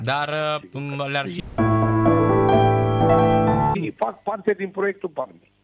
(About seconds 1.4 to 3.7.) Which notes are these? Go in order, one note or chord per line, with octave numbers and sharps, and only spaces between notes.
A2 E4
E4
E3 A3 D4 E4
A4
G4
G5
A2 E5
E3 A3 D4 G5
E5
G5
D2 A5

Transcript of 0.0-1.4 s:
Dar uh, le-ar fi...